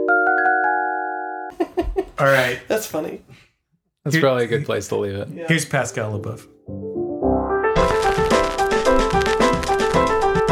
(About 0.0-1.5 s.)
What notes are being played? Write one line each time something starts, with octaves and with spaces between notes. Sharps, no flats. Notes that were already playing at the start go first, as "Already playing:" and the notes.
Already playing: D#4 F#4 A#4 D5
F5 F6
F#5 F#6
G#6
F#5 F#6
G#5 G#6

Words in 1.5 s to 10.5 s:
All right. That's funny. That's Here- probably a good place to leave it. Here's Pascal Le Boeuf.